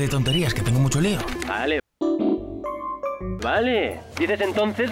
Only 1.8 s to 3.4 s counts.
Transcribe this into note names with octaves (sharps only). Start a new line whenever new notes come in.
D4 E4 F#4 D5
G#3 A#3 C#4 D#4 E4 F#4
G1
D5 C6 C#6
C#5 D6
G#1 F#3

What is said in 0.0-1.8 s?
de tonterías, que tengo mucho lío. Vale,